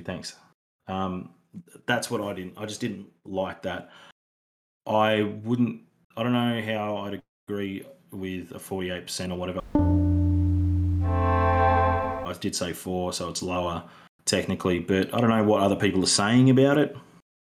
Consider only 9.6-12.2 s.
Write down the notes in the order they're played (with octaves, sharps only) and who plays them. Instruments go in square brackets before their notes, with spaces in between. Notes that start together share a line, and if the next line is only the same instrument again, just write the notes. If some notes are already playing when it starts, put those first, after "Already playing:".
[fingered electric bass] F2 D4
[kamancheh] A3 C4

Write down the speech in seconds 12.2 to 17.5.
I did say four, so it's lower technically, but I don't know what other people are saying about it.